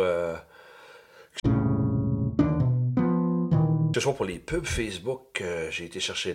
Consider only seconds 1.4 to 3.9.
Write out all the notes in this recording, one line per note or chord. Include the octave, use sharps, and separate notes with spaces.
E1 C2 A2 C#3
D#2 D3 D4
B2
F3 B3
A#2 D#3 E3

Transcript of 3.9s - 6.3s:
ce soit pour les pubs Facebook, que j'ai été chercher